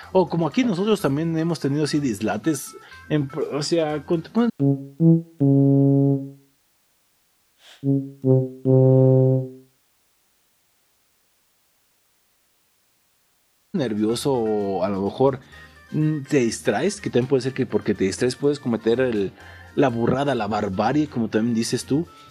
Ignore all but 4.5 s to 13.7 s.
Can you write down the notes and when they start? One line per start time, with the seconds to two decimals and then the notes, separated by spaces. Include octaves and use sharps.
4.60 C#3
5.00 E3
5.41 C#3
7.84 C#3
8.25 C3
8.66 C3